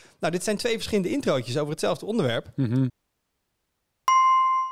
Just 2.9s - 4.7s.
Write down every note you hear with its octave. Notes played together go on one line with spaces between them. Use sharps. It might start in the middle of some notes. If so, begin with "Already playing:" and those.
C6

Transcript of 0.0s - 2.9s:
Nou, dit zijn twee verschillende introotjes over hetzelfde onderwerp, Mhm.